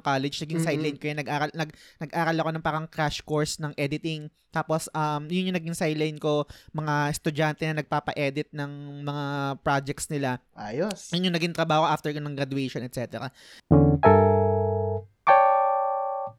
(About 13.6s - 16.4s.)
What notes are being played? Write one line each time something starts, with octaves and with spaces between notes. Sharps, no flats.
E2 D3 C#4
G2 A4 A#4 E5 G#5
C#5 D5 G5 A5 C#6 D6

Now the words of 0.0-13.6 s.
college, naging Mhm. sideline ko yun, nag-aral, nag, nag-aral ako ng parang crash course ng editing. Tapos, um, yun yung naging sideline ko, mga estudyante na nagpapa-edit ng mga projects nila. Ayos. Yun yung naging trabaho after ko ng graduation, etc.